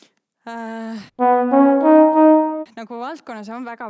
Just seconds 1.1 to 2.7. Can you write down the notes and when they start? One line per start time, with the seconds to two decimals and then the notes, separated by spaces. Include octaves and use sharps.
1.20 B3
1.52 C#4
1.83 D#4
2.15 D#4